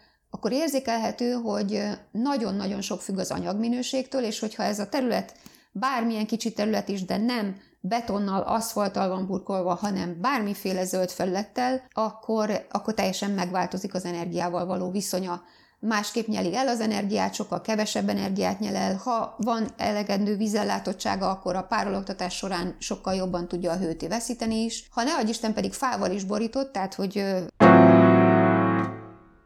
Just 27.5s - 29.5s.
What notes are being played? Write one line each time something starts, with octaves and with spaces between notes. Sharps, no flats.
A2 E3 F#3 C4 F4 F#4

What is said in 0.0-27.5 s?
akkor érzékelhető, hogy nagyon-nagyon sok függ az anyagminőségtől, és hogyha ez a terület bármilyen kicsi terület is, de nem betonnal, aszfalttal van burkolva, hanem bármiféle zöld felülettel, akkor, akkor teljesen megváltozik az energiával való viszonya másképp nyeli el az energiát, sokkal kevesebb energiát nyel el. Ha van elegendő vízellátottsága, akkor a párologtatás során sokkal jobban tudja a hőt veszíteni is. Ha ne Isten pedig fával is borított, tehát hogy